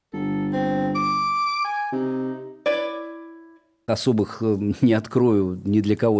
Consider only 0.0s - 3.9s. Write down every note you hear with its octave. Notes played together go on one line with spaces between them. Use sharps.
G1 A4
C4
D6
G#5
C3 D#4
E4 B4 C#5 D5